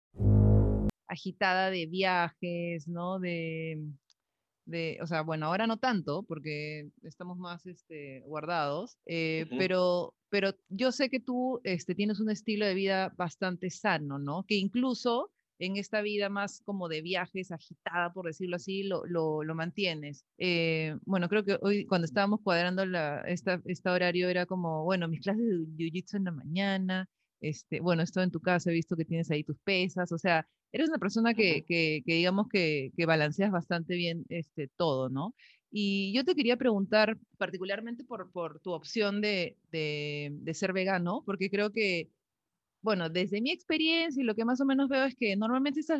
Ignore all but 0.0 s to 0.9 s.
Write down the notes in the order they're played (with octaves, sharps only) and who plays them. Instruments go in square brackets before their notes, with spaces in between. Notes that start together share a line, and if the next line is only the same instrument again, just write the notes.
[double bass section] G#1